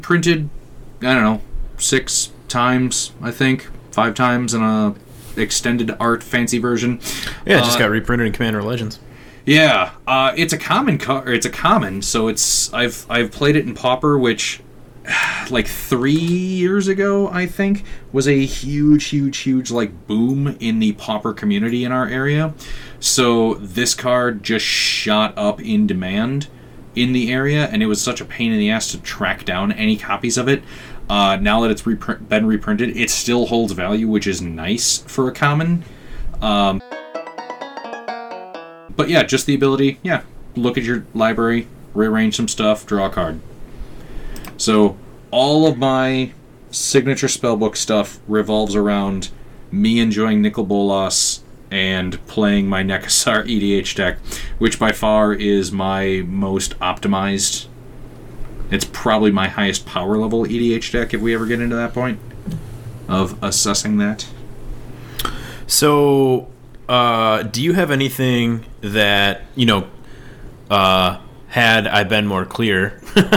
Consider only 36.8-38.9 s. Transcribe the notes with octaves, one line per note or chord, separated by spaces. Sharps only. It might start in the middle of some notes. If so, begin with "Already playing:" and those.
Already playing: B3
D#4 C#5
E3 E5
B5
B3 A#5
B5
C#4 B5
A#5
A#3
G#5
A#3 F#5
F#3
E3